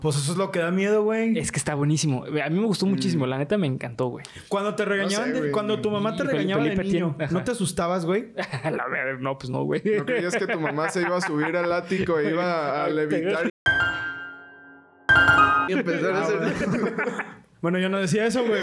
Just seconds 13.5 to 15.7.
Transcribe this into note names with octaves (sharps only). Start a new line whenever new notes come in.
G6
F6
G6
F6
F6
D#6